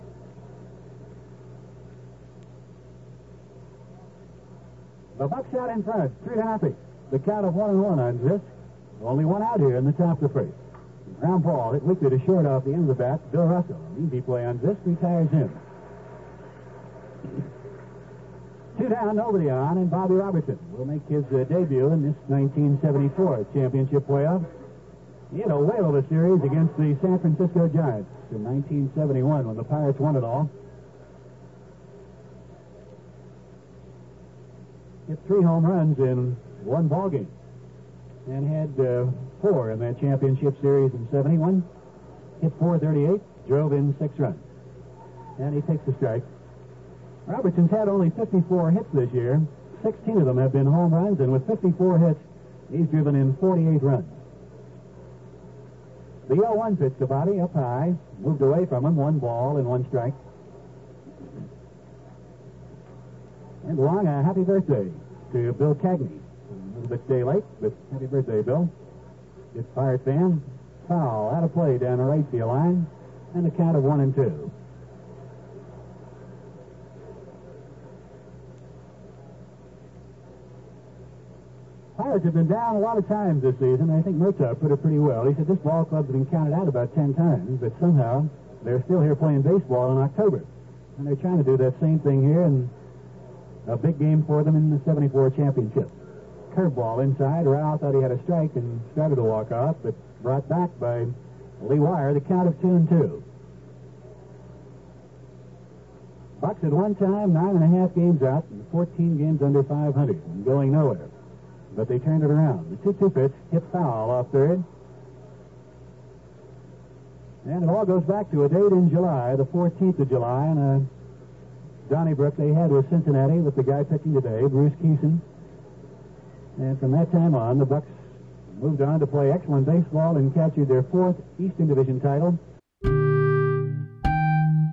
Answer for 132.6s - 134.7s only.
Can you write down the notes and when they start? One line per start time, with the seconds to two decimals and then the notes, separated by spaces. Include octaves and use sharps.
132.84 A#2 D3 G4
134.05 D#3 G5